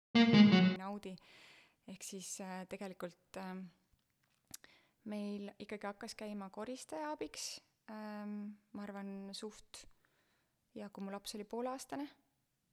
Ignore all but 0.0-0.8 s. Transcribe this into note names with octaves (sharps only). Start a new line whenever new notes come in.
A#3
G#3
F#3